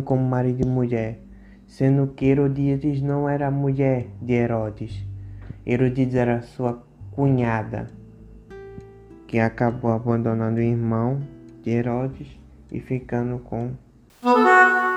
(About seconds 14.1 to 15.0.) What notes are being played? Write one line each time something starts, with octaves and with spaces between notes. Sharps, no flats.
B3
A4
F#4